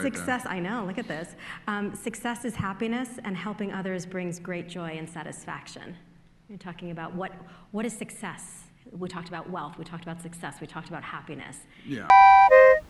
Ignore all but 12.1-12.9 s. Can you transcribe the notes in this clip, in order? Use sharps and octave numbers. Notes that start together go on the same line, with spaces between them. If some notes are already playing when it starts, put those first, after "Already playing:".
Already playing: G5 B5
C5 D#5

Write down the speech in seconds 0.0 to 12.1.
there. Success, there. I know, look at this. Um, success is happiness, and helping others brings great joy and satisfaction. You're talking about what, what is success? We talked about wealth, we talked about success, we talked about happiness, yeah.